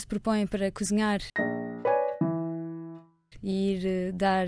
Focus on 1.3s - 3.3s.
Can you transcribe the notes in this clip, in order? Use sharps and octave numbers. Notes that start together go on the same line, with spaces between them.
A#1 A#6
B4 C#5 D5 G#5
E3